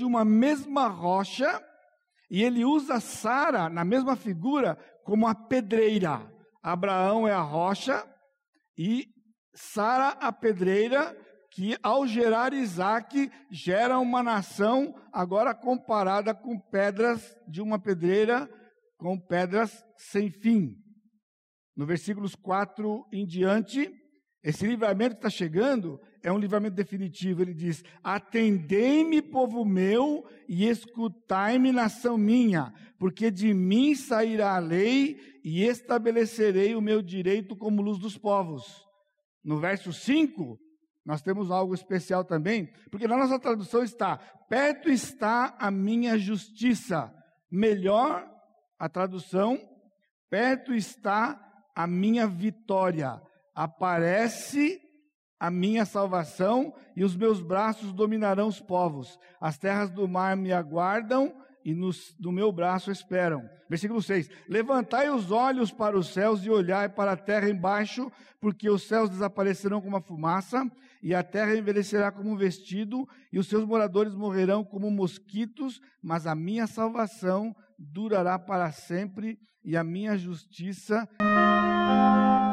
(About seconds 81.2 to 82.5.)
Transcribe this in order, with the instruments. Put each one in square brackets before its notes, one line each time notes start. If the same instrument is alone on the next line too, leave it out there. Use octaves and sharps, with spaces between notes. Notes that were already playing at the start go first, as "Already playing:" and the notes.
Already playing: [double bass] G#3 [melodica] D#5
[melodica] F4
F4
[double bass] G#3 [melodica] C4
[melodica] C4